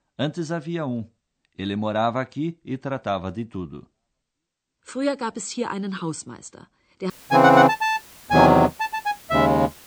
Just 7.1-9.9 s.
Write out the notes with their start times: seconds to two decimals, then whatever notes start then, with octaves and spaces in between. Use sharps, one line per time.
7.31 C#3 E3 C4 G#5
7.44 F#5
7.56 F#5
7.69 A5
7.81 A5
8.30 E2 C3 D#3 F#3 G#5
8.80 A5
8.93 A5
9.06 G#5
9.30 D#2 C#3 G#3 E5